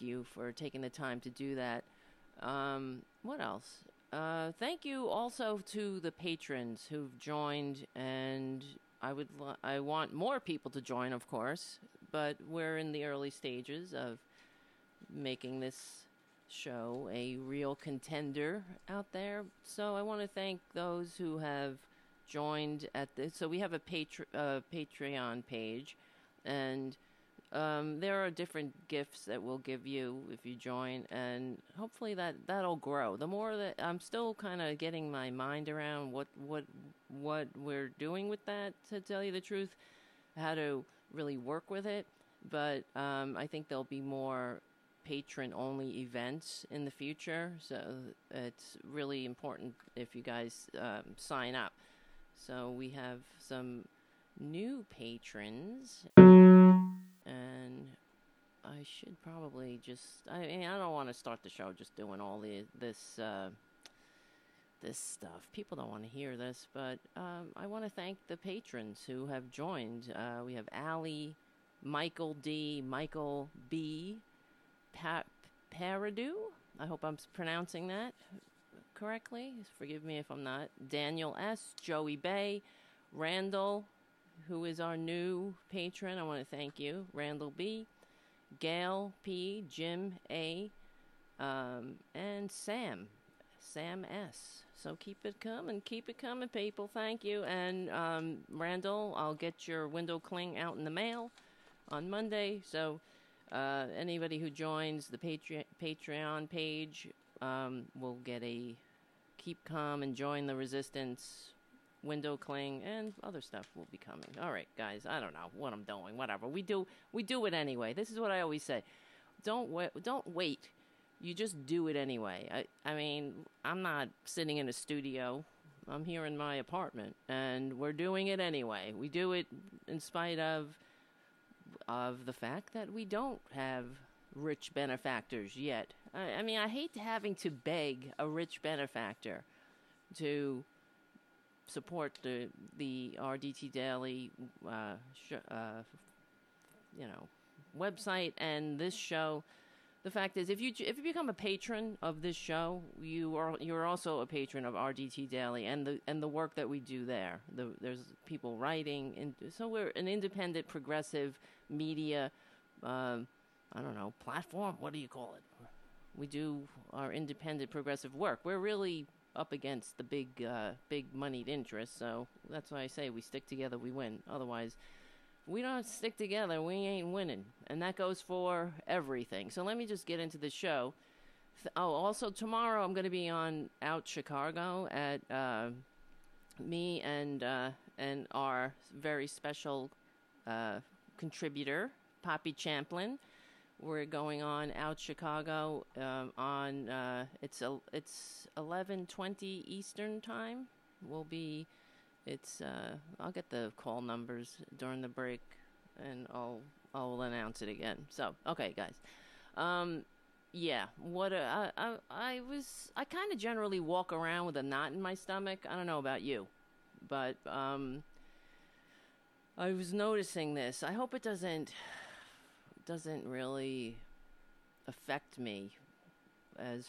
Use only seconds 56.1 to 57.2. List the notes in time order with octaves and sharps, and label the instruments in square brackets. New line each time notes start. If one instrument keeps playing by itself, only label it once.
[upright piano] F#3